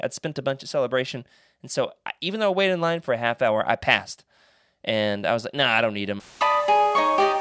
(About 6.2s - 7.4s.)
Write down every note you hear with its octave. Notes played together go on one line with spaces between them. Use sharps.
D5 A5 B5 D#6
G#4
D#4 C#5 C#6
G4 D5 D#5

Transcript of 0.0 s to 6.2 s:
I'd spent a bunch at Celebration, and so I- even though I waited in line for a half hour, I passed. And I was like, "Nah, I don't need them.